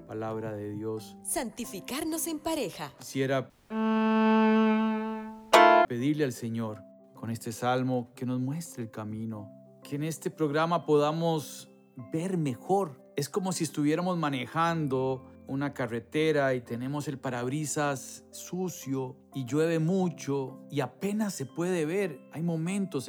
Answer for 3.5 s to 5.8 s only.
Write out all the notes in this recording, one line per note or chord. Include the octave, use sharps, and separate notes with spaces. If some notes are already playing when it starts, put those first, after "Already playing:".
A3
D#3 A3 E4 F4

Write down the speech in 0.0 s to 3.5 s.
palabra de Dios. Santificarnos en pareja. Quisiera